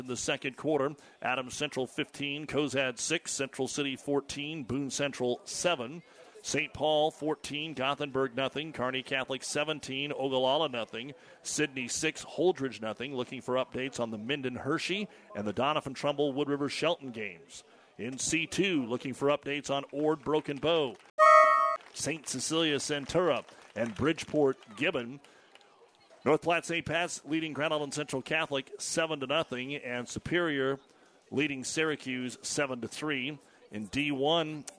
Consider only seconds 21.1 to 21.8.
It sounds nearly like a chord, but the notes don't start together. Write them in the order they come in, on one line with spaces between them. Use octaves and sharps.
D#5 C#6 E5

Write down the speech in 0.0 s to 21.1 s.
in the second quarter Adams Central 15, Cozad 6, Central City 14, Boone Central 7. St. Paul 14, Gothenburg nothing, Kearney Catholic 17, Ogallala nothing, Sidney 6, Holdrege nothing. Looking for updates on the Minden Hershey and the Doniphan Trumbull Wood River Shelton games. In C2, looking for updates on Ord Broken Bow,